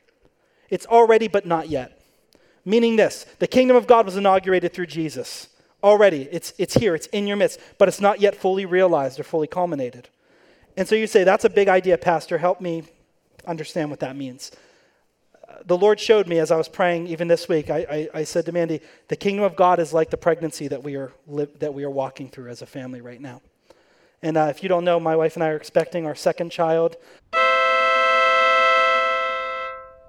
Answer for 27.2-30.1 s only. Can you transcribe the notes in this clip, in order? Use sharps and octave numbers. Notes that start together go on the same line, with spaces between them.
C5 E5